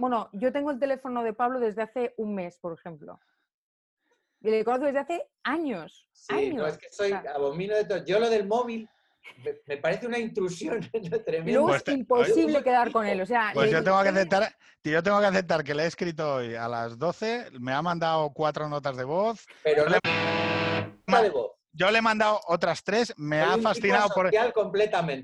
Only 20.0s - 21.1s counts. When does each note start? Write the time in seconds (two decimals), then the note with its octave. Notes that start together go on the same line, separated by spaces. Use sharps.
20.06 G#2 E3